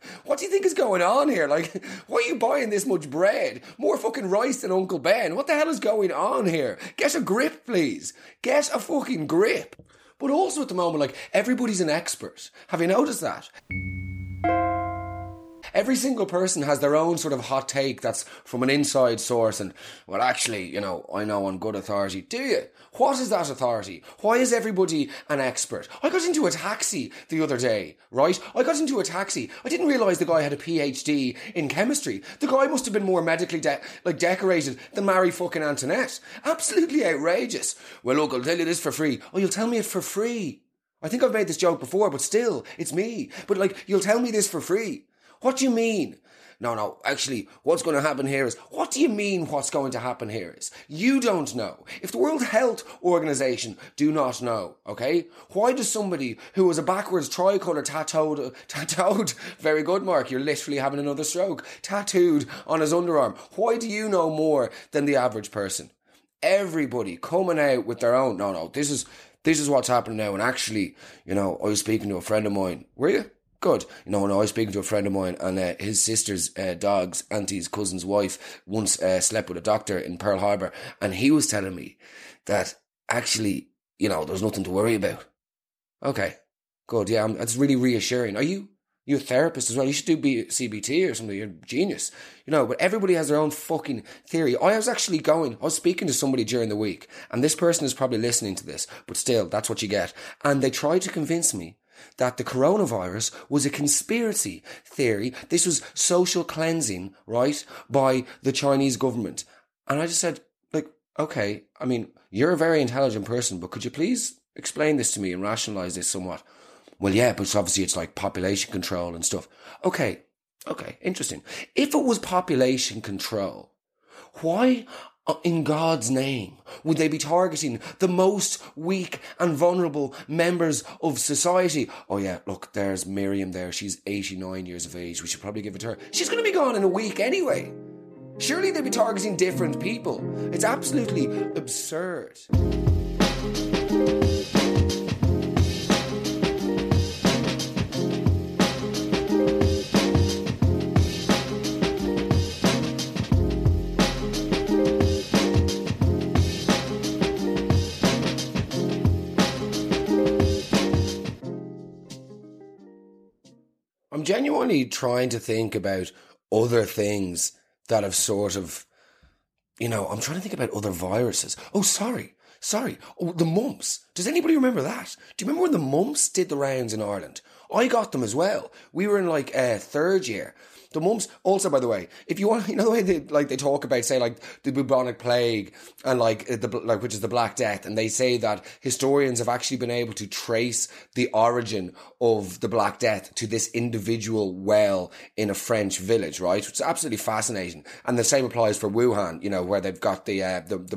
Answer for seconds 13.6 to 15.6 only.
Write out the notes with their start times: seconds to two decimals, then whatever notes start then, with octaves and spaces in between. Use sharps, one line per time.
13.70 C2 F#2 C#7
14.44 E4 C5 F5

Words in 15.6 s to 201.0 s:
Every single person has their own sort of hot take that's from an inside source. And well, actually, you know, I know on good authority. Do you? What is that authority? Why is everybody an expert? I got into a taxi the other day, right? I got into a taxi. I didn't realize the guy had a PhD in chemistry. The guy must have been more medically de- like decorated than Mary fucking Antoinette. Absolutely outrageous. Well, look, I'll tell you this for free. Oh, you'll tell me it for free. I think I've made this joke before, but still, it's me. But like, you'll tell me this for free. What do you mean? No, no, actually, what's going to happen here is, what do you mean what's going to happen here is? You don't know. If the World Health Organization do not know, okay? Why does somebody who was a backwards tricolour tattooed, tattooed, very good Mark, you're literally having another stroke, tattooed on his underarm, why do you know more than the average person? Everybody coming out with their own, no, no, this is, this is what's happening now. And actually, you know, I was speaking to a friend of mine. Were you? Good. You know, when I was speaking to a friend of mine and uh, his sister's uh, dog's auntie's cousin's wife once uh, slept with a doctor in Pearl Harbor and he was telling me that actually, you know, there's nothing to worry about. Okay. Good. Yeah. that's really reassuring. Are you, you a therapist as well? You should do be CBT or something. You're a genius. You know, but everybody has their own fucking theory. I was actually going, I was speaking to somebody during the week and this person is probably listening to this, but still, that's what you get. And they tried to convince me that the coronavirus was a conspiracy theory. This was social cleansing, right, by the Chinese government. And I just said, like, okay, I mean, you're a very intelligent person, but could you please explain this to me and rationalize this somewhat? Well, yeah, but obviously it's like population control and stuff. Okay. Okay. Interesting. If it was population control, why uh, in God's name would they be targeting the most weak and vulnerable members of society? Oh yeah, look, there's Miriam there. She's 89 years of age. We should probably give it to her. She's going to be gone in a week anyway. Surely they'd be targeting different people. It's absolutely absurd. I'm genuinely trying to think about other things that have sort of, you know, I'm trying to think about other viruses. Oh, sorry. Sorry. Oh, the mumps. Does anybody remember that? Do you remember when the mumps did the rounds in Ireland? I got them as well. We were in like uh, third year the mumps, also, by the way, if you want, you know the way they, like, they talk about, say, like, the bubonic plague and, like, the, like, which is the Black Death, and they say that historians have actually been able to trace the origin of the Black Death to this individual well in a French village, right? It's absolutely fascinating. And the same applies for Wuhan, you know, where they've got the, uh, the, the